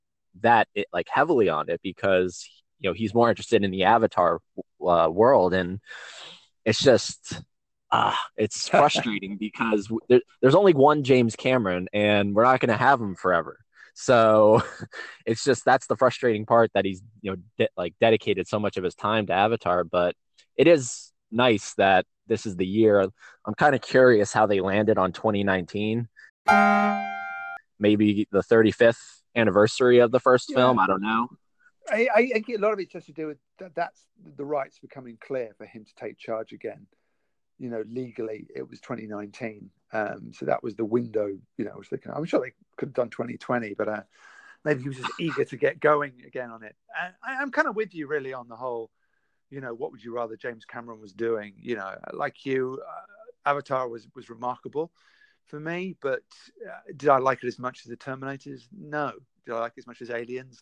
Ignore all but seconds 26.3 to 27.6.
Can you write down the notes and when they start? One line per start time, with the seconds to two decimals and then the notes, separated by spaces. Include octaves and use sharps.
26.48 G#3 F5 G5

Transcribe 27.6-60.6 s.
maybe the 35th anniversary of the first yeah. film. I don't know. I, I, I, get a lot of it just to do with that, that's the rights becoming clear for him to take charge again. You know, legally it was 2019, um, so that was the window. You know, I was thinking, I'm sure they could have done 2020, but uh, maybe he was just eager to get going again on it. And I, am kind of with you really on the whole. You know, what would you rather James Cameron was doing? You know, like you, uh, Avatar was was remarkable for me, but uh, did I like it as much as the Terminators? No. Did I like it as much as Aliens?